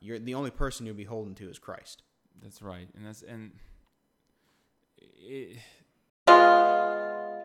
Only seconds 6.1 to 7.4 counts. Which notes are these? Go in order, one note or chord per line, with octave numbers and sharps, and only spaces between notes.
G#3 B3 F4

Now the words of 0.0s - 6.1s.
You're the only person you're beholden to is Christ. That's right, and that's and it,